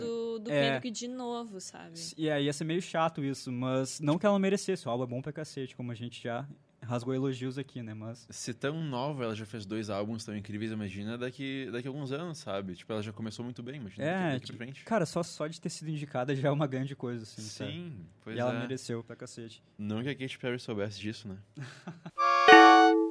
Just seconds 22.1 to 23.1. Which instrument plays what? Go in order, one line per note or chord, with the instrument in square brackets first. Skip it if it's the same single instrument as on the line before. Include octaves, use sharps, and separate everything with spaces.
[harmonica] F4 C#5 D6
[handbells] E4 A4 [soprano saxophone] F#5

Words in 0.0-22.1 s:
do, do É. De novo, sabe? E aí ia ser meio chato isso, mas não que ela não merecesse, o álbum é bom pra cacete, como a gente já rasgou elogios aqui, né? Mas Se tão nova, ela já fez dois álbuns tão incríveis, imagina daqui, daqui a alguns anos, sabe? Tipo, ela já começou muito bem, imagina daqui, É, daqui pra frente. cara, só, só de ter sido indicada já é uma grande coisa, assim, sabe? Sim, pois E ela é. mereceu pra cacete. Não que a Katy Perry soubesse disso, né?